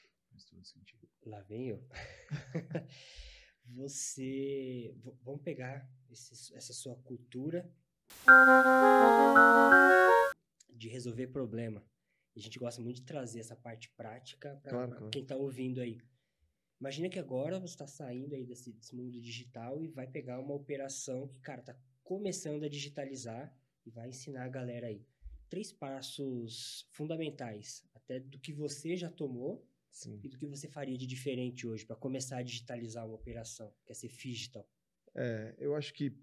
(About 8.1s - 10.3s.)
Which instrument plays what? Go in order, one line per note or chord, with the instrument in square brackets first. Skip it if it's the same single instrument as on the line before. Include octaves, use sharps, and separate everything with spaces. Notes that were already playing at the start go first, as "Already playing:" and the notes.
[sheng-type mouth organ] C4 [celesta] F6 G6
[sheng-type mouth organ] C4
C4
G#4
A#3
C#4
[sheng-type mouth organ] A#3 [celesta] E6 F#6
[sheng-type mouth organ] C#4
[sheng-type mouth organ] F#4 [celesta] F6 G6
[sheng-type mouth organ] C#5
A#4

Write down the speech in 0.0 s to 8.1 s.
Faz todo sentido. Lá vem eu. você. Vamos pegar esse, essa sua cultura